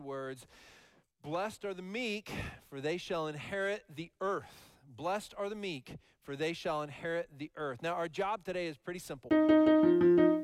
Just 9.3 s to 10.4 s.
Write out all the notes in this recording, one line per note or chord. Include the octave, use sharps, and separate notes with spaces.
D#4
D#4
D#4
F3
F3
D#4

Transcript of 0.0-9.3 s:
words Blessed are the meek, for they shall inherit the earth. Blessed are the meek, for they shall inherit the earth. Now, our job today is pretty simple.